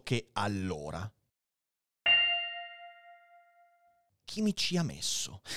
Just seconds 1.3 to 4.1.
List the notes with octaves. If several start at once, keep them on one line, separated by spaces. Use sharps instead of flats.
F5 A#6 C7 F7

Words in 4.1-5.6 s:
chi mi ci ha messo,